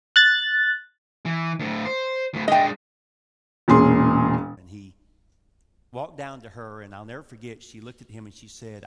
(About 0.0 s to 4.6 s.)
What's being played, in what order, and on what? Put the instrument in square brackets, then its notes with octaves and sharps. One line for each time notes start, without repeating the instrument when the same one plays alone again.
[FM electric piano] F#6 A6
[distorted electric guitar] E3
D2 A2
C5
D2 A2
[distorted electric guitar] G#3 D4 [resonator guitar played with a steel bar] D#5 G5
[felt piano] E1 A#2 C#4 G#4 C6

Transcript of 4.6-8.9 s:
And he walked down to her, and I'll never forget, she looked at him and she said,